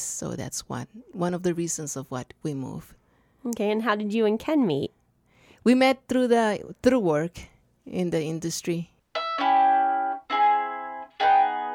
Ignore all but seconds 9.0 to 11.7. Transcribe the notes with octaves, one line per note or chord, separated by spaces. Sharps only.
E5
C#4 E4 G4
C4 E4 G#4
B3 D#4 G#4 G5